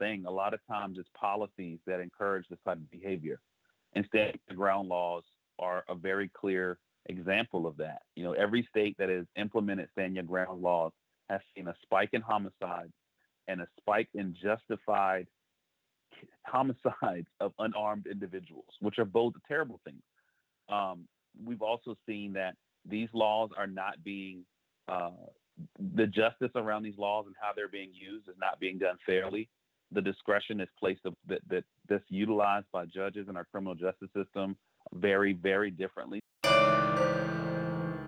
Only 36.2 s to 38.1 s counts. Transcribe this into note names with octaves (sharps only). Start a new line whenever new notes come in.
C#2 D#3 E3 A3 C#5 D5 E5 F#6
C5 G6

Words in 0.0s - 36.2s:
thing. A lot of times, it's policies that encourage this type of behavior. Instead, the ground laws are a very clear example of that. You know, every state that has implemented stand your ground laws has seen a spike in homicides and a spike in justified homicides of unarmed individuals, which are both terrible things. Um, we've also seen that these laws are not being uh, the justice around these laws and how they're being used is not being done fairly. The discretion is placed that, that that's utilized by judges in our criminal justice system vary very differently